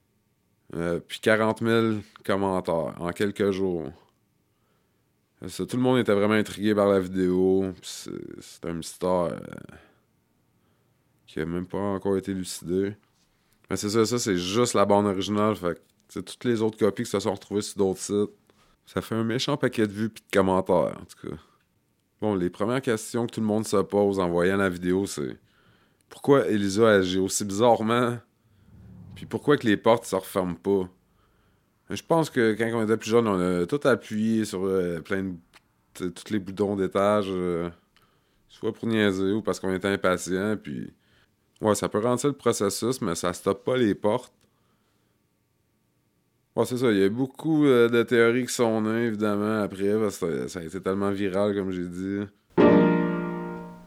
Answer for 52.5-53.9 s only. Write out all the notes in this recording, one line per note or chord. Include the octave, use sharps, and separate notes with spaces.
F3 G3 G#3 A#3 D4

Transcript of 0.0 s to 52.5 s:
euh, puis 40 000 commentaires en quelques jours. Tout le monde était vraiment intrigué par la vidéo. C'est un mystère. Euh, qui a même pas encore été lucidé. Mais c'est ça, ça c'est juste la bande originale. Fait que toutes les autres copies qui se sont retrouvées sur d'autres sites. Ça fait un méchant paquet de vues puis de commentaires, en tout cas. Bon, les premières questions que tout le monde se pose en voyant la vidéo, c'est pourquoi Elisa agit aussi bizarrement? Puis pourquoi que les portes se referment pas? Je pense que quand on était plus jeune, on a tout appuyé sur euh, plein de. tous les boutons d'étage. Euh, soit pour niaiser ou parce qu'on était impatient. Puis. Ouais, ça peut ralentir le processus, mais ça stoppe pas les portes. Ouais, c'est ça. Il y a beaucoup euh, de théories qui sont nées, évidemment, après, parce que ça a été tellement viral, comme j'ai dit.